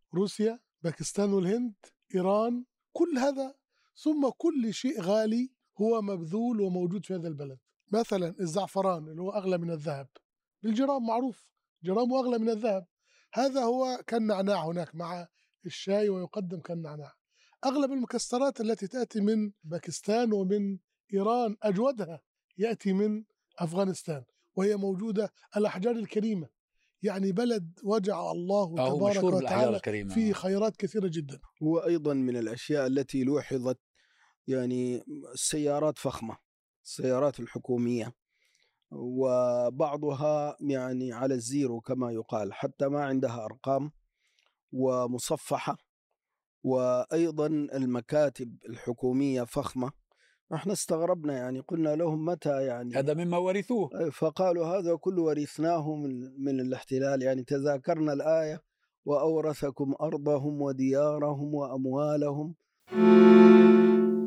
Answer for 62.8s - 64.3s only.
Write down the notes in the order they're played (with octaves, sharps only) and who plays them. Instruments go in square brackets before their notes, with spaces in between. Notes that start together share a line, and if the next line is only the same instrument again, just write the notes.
[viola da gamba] F3 A3 F#4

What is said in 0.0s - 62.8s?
روسيا باكستان والهند إيران كل هذا ثم كل شيء غالي هو مبذول وموجود في هذا البلد. مثلا الزعفران اللي هو أغلى من الذهب. بالجرام معروف جرامه أغلى من الذهب. هذا هو كالنعناع هناك مع الشاي ويقدم كالنعناع أغلب المكسرات التي تأتي من باكستان ومن إيران أجودها يأتي من أفغانستان وهي موجودة الأحجار الكريمة. يعني بلد وجع الله تبارك وتعالى فيه خيرات كثيرة جدا. وأيضا من الأشياء التي لوحظت يعني السيارات فخمة. السيارات الحكومية وبعضها يعني على الزيرو كما يقال حتى ما عندها أرقام ومصفحة. وأيضا المكاتب الحكومية فخمة. إحنا استغربنا يعني قلنا لهم متى يعني؟ هذا مما ورثوه. فقالوا هذا كله ورثناه من من الاحتلال. يعني تذاكرنا الآية وأورثكم أرضهم وديارهم وأموالهم